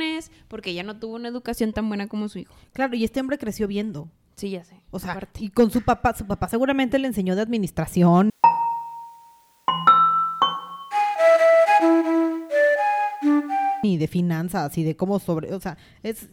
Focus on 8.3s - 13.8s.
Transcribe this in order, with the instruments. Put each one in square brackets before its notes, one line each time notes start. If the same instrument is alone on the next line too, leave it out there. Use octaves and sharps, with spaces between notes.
[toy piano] A#5
C6
E6
C#6
[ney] G#5
E5
E5
G#5
E4
E4
D5
G#5
D4
G5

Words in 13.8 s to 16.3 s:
y de finanzas y de cómo sobre, o sea, es,